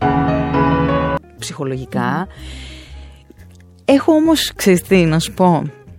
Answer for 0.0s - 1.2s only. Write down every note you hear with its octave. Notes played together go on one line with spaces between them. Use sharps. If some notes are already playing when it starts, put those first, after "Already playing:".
D#2 C#3 E3 F#5
D#5
D#2 C#3 E3 B4
B4
C#5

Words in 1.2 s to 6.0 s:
ψυχολογικά. Έχω όμως, ξέρεις τι, να σου πω,